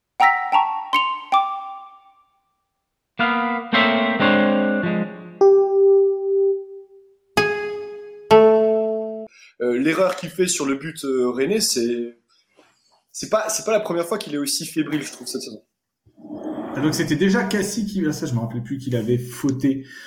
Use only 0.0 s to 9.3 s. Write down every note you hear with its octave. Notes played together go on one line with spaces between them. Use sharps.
F#5 G5 A#5 E6 A#6 B6
G5 A5 A#5 C#6
C6 C#7 F7
G5 D6
A#3 B3 F5
A3 A#3 C4 C5 C#5 E5
G#3 C4 D4 C5 C#5
F3 G#3
G4
G#4
A3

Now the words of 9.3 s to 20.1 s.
euh, l'erreur qu'il fait sur le but René, c'est c'est pas c'est pas la première fois qu'il est aussi fébrile, je trouve cette saison. Ah, Donc c'était déjà Cassie qui, ah, ça je me rappelais plus qu'il avait fauté